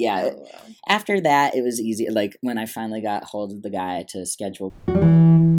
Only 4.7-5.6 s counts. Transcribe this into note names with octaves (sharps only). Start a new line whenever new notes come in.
F#4
G3
E3